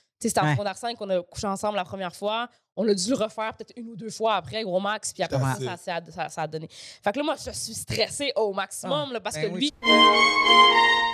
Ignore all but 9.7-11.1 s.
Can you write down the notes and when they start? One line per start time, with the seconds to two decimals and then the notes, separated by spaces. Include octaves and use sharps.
9.86 A#3 D#4 G#4 C6
10.15 C#6
10.44 A#3 F4 G#4 C6
10.73 A#5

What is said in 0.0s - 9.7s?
Tu sais, c'était en Ouais. secondaire 5 qu'on a couché ensemble la première fois. On a dû le refaire peut-être une ou deux fois après, gros max, puis après ça, ça, ça, ça- ça a donné. Fait que là, moi, je suis stressée au maximum, là, parce ben que oui, lui,